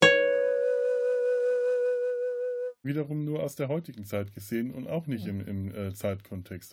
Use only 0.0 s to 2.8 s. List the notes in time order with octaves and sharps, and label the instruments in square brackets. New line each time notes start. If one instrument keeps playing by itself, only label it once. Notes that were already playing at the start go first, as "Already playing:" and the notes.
[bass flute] B4 [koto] C#5